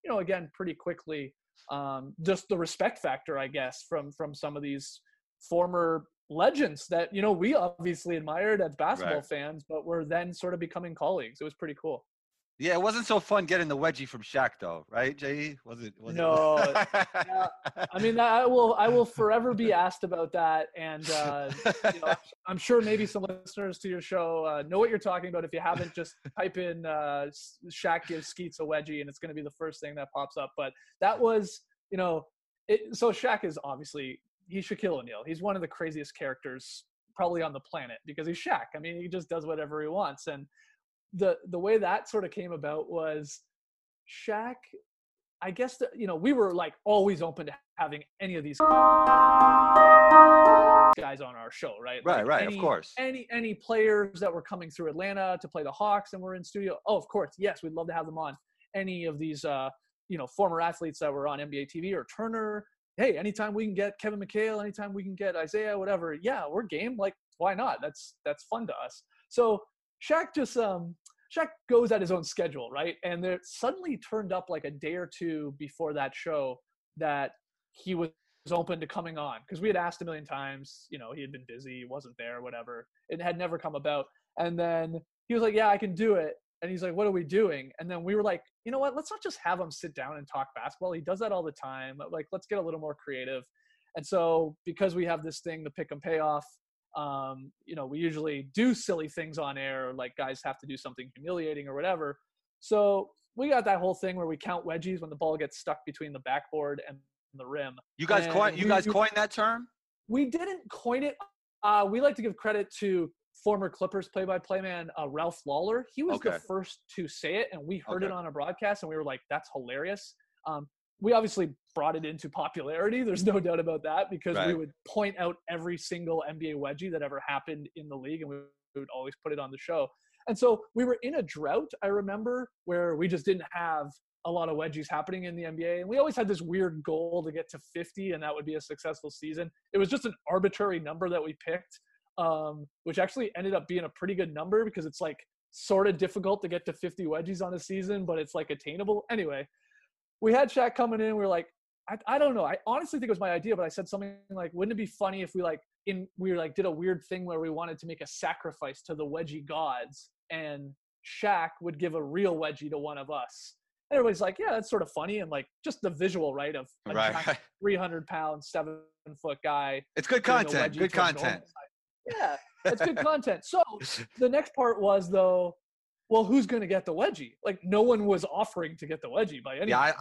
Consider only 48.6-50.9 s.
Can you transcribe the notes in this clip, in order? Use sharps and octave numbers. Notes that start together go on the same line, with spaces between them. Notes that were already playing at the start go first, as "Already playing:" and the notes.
Already playing: D#4
C4
C4
C4
D#5
D#4
A4